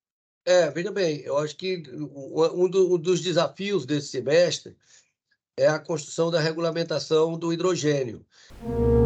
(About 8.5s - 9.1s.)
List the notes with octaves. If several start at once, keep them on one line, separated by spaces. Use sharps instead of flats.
C#2 B2 A#3